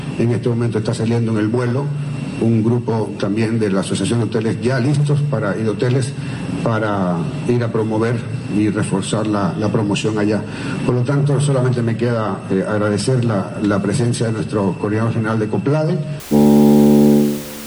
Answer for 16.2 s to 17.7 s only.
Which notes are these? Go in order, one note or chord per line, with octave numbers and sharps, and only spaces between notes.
D2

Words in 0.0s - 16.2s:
En este momento está saliendo en el vuelo un grupo también de la Asociación de Hoteles ya listos para, y de hoteles para ir a promover y reforzar la, promoción allá. Por lo tanto, solamente me queda eh, agradecer la, la, presencia de nuestro coordinador general de COPLADE,